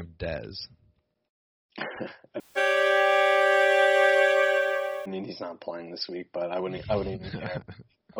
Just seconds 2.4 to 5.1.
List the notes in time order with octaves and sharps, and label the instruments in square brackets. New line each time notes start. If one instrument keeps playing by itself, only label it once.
[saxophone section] G4 C#5 D5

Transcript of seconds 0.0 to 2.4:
of Dez? I